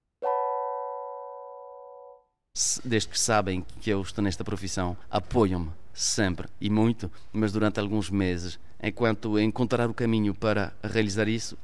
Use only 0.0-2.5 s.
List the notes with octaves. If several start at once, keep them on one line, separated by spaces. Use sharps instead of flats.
B4 C#5 F#5 A5 B5